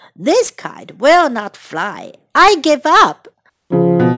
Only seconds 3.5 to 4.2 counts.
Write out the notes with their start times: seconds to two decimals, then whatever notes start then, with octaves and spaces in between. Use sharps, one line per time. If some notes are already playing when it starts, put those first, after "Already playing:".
3.72 C#3 F3
4.00 B2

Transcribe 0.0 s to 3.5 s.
"This kite will not fly. I give up."